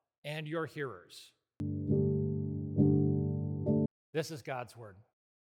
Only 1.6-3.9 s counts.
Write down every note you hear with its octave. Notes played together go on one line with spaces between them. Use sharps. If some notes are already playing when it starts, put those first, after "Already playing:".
Already playing: G2 D3 A3 D4
G2 D3 A3 D4 G4
G2 D3 A3 D4 G4
D3 A3 D4 G4